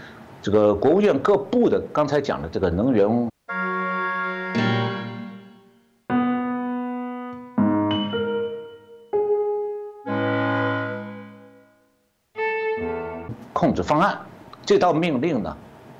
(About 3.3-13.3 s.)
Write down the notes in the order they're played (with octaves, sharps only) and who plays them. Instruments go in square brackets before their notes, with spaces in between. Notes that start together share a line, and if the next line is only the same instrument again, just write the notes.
[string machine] F#3 [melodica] A#4 C#5 F5
[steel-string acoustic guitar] A#2 G3
[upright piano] B3
G#2
F#7
A#4
[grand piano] G#4
[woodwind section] A2 G#3 C#4 B4
[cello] A4
E2